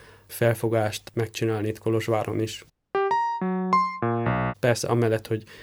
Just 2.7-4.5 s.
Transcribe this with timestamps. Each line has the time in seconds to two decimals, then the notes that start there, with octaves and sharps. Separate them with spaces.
2.95 G4
3.11 A#5
3.41 F#3
3.73 C6
4.02 A#2
4.26 B1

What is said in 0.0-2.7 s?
felfogást megcsinálni itt Kolozsváron is.